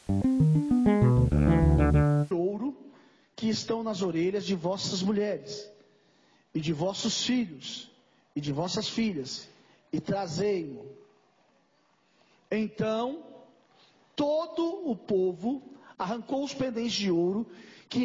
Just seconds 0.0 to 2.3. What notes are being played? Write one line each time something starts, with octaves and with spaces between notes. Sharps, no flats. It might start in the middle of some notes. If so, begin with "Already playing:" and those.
G2
C4
D#3
D4
B3
G#3
B2
D2
D2
E3
D2
D3
D3